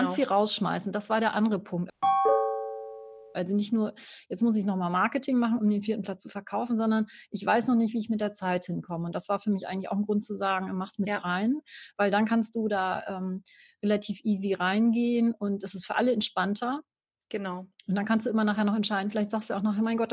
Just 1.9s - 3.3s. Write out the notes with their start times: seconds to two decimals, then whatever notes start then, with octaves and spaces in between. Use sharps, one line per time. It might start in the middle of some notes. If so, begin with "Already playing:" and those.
2.02 G5 C#6
2.25 A4 C#5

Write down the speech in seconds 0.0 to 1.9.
ganz viel rausschmeißen. Das war der andere Punkt.